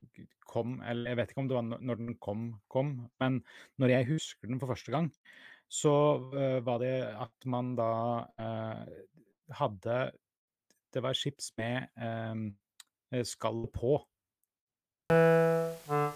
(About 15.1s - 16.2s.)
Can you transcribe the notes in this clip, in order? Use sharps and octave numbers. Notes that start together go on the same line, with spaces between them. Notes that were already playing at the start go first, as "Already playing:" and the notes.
Already playing: E3
D3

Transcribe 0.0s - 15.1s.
kom, eller jeg vet ikke om det var når den kom, kom, men når jeg husker den for første gang, så eh, var det at man da hadde Det var chips med skall på.